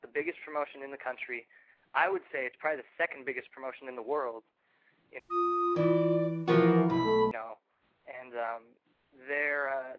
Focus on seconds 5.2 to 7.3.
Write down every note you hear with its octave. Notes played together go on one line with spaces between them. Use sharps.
F4 D#6
E3 D5
E3 F3 F4 F#4 A#4
B1 E4 B5
A3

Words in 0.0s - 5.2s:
the biggest promotion in the country. I would say it's probably the second biggest promotion in the world, you